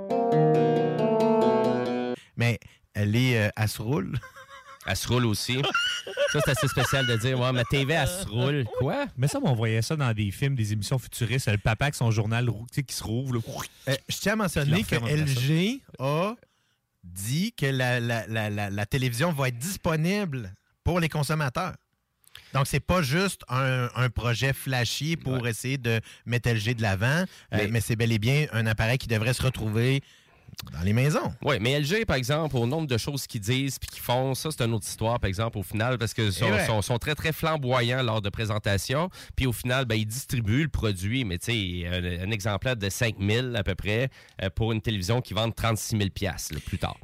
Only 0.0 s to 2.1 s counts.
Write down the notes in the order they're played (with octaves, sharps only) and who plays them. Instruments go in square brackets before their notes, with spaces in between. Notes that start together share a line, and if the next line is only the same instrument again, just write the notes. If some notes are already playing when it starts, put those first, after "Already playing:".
Already playing: [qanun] G3
[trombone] A#3 [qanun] C4
[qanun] D#3
B2
F#3
[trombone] A3 [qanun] A#3
[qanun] A#3
B2
B2
B2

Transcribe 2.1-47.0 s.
mais elle est, elle se roule. Elle se roule aussi. ça, c'est assez spécial de dire, ouais, ma TV, elle se roule. Quoi? Mais ça, on voyait ça dans des films, des émissions futuristes. Le papa avec son journal qui se rouvre. Euh, je tiens à mentionner que. LG a dit que la, la- la- la- la télévision va être disponible pour les consommateurs. Donc, c'est pas juste un, un projet flashy pour essayer de mettre LG de l'avant, euh, mais, Mais- c'est bel et bien un appareil qui devrait se retrouver dans les maisons. Oui, mais LG, par exemple, au nombre de choses qu'ils disent puis qu'ils font, ça, c'est une autre histoire, par exemple, au final, parce qu'ils sont, sont- sont très, très flamboyants lors de présentation. Puis au final, ben, ils distribuent le produit, mais tu sais, un, un exemplaire de 5 000 à peu près euh, pour une télévision qui vend 36 000 piastres, là, plus tard.